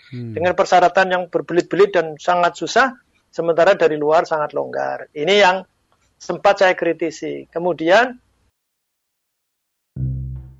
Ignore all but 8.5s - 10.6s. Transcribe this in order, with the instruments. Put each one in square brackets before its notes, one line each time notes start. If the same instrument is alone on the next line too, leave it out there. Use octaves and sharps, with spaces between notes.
[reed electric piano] C2